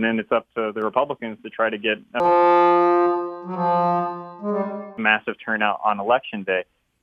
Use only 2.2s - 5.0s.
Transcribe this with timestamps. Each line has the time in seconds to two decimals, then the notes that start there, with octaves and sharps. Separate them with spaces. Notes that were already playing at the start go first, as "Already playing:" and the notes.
Already playing: F3
3.45 F#3
3.53 F3
4.41 G#3
4.50 G3